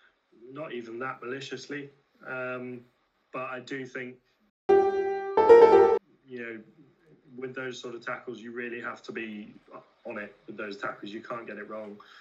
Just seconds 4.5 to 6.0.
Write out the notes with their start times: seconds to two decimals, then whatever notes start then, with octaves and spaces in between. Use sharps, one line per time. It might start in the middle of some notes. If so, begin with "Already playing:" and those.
4.69 G4
5.37 A4
5.49 A#4
5.62 A4
5.72 G4